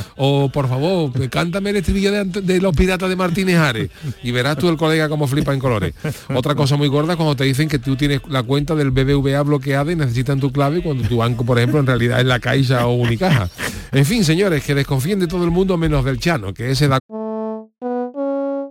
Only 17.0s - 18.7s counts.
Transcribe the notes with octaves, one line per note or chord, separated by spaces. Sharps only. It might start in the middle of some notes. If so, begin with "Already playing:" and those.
A3
B3
C#4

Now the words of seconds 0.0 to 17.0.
O por favor, cántame el estribillo de, los piratas de Martínez Ares y verás tú el colega cómo flipa en colores. Otra cosa muy gorda cuando te dicen que tú tienes la cuenta del BBVA bloqueada y necesitan tu clave cuando tu banco, por ejemplo, en realidad es la Caixa o Unicaja. En fin, señores, que desconfíen de todo el mundo menos del Chano, que ese da